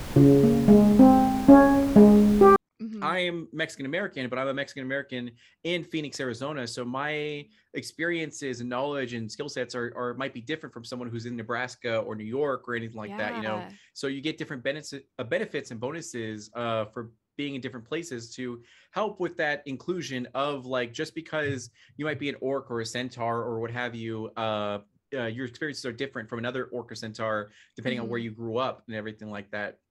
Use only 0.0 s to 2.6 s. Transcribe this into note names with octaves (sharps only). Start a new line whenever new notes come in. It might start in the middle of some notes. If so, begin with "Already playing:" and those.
C#3
A#3
G#3
C4
C#4
G#3
G4